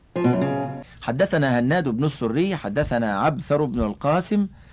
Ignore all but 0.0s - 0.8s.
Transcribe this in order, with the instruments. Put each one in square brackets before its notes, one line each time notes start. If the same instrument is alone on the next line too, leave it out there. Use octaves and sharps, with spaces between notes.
[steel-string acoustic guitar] F3
B2
F#2
C#3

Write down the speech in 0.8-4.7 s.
حدثنا هناد بن السري حدثنا عبثر بن القاسم